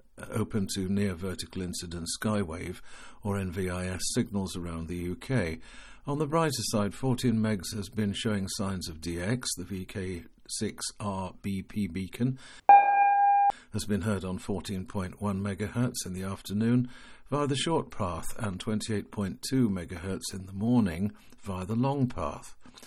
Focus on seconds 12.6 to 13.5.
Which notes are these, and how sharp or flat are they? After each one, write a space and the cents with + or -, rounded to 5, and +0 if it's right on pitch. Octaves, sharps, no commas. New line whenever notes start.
G5 +45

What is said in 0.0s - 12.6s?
open to near vertical incidence skywave or NVIS signals around the UK. On the brighter side, 14 megs has been showing signs of DX. The VK6RBP beacon